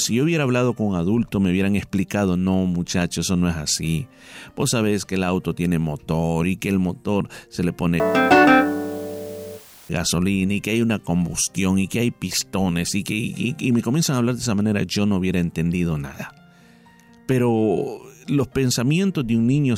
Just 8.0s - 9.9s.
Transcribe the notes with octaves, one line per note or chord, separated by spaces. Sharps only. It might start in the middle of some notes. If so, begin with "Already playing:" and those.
Already playing: G2 F#3 A3
C4
D4 F#4
C4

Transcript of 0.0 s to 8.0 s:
si yo hubiera hablado con un adulto, me hubieran explicado, no muchacho, eso no es así. Vos sabés que el auto tiene motor y que el motor se le pone